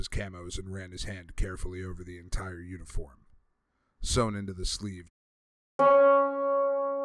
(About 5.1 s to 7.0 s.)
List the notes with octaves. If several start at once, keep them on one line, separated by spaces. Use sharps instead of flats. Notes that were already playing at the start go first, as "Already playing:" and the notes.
C#4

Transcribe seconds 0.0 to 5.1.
his camos and ran his hand carefully over the entire uniform. Sewn into the sleeve,